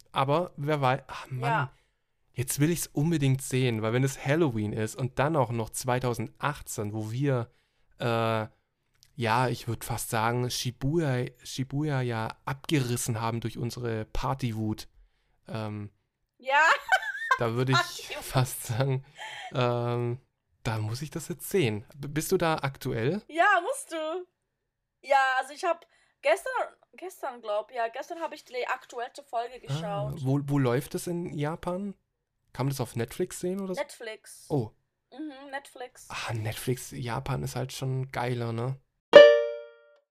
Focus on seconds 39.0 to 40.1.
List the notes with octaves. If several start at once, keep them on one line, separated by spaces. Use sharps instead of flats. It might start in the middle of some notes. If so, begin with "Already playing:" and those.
A#4 D5